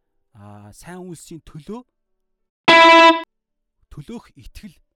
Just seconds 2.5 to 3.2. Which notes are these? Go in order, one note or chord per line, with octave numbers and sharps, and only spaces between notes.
E4